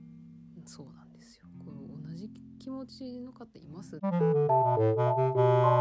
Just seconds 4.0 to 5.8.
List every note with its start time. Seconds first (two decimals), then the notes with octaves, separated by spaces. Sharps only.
4.03 G3
4.11 F3
4.20 E3 A4
4.34 D3
4.49 C3 E5 A5
4.63 B2
4.77 A2 A4
4.97 B2
5.06 E5 A5
5.16 C3
5.35 B2 G4
5.64 D5 A5 C6